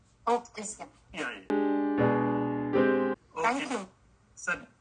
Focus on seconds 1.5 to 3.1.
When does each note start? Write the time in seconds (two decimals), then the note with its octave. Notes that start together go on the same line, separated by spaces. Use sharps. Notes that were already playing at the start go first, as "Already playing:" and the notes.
Already playing: G#3 D4 G4
1.98 B2 G#3 D4 G#4
2.73 G#3 C4 G4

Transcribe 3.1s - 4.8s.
thank you sir